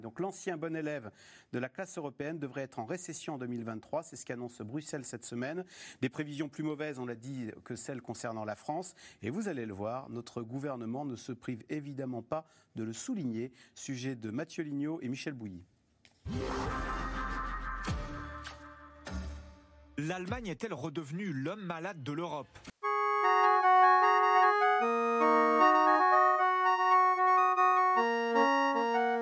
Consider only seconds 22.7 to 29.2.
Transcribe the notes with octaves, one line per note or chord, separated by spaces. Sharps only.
G#4 C#6
F#4 A#5
G#5
F#4 F#5
G#5
G#4 A#5
A#5
F#5
G#4 G#5
F#5
A#3 D#6
D#4 C#6
F#4 A#5
A#5
G#5
F#4
D#5
F#4 F#5
A#5
F#4
C#6
F#4
C#6
D#6
F#4 D#6
C#6
A#3 A#5
C#4 A#5
A#3 A#5
F#5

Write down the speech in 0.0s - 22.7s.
Donc l'ancien bon élève de la classe européenne devrait être en récession en 2023. C'est ce qu'annonce Bruxelles cette semaine. Des prévisions plus mauvaises, on l'a dit, que celles concernant la France. Et vous allez le voir, notre gouvernement ne se prive évidemment pas de le souligner. Sujet de Mathieu Lignot et Michel Bouilly. L'Allemagne est-elle redevenue l'homme malade de l'Europe?